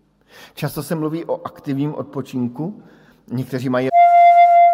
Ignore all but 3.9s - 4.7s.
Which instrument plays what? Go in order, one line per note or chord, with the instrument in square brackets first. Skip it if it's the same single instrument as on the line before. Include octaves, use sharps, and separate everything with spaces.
[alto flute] F5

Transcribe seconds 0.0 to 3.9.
Často se mluví o aktivním odpočinku, někteří mají